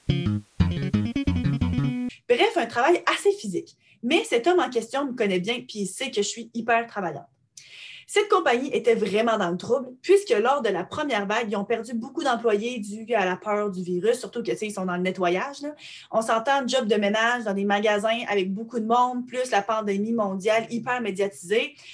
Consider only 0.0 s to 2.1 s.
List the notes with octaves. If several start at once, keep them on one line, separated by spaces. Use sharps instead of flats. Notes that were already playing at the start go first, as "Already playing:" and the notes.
C#3 F3
G#2
F2 D#3
F3
C#3
F#3
G#2 G#3
A#3
C#4
F2 C#4
B3
C#3 F3
A#3
F2 B3
B3
C#3
B3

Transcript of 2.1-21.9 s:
bref, un travail assez physique. Mais cet homme en question me connaît bien puis il sait que je suis hyper travaillante. Cette compagnie était vraiment dans le trouble puisque lors de la première vague, ils ont perdu beaucoup d'employés dû à la peur du virus, surtout que ils sont dans le nettoyage. On s'entend job de ménage dans des magasins avec beaucoup de monde, plus la pandémie mondiale hyper médiatisée.